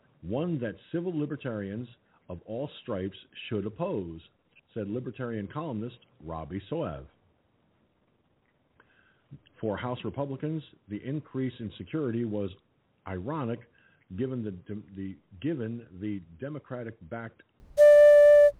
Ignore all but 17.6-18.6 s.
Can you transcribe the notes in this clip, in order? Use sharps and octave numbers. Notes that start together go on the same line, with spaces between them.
D5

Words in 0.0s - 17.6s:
one that civil libertarians of all stripes should oppose, said libertarian columnist Robbie Soave. For House Republicans, the increase in security was ironic given the, the, given the Democratic-backed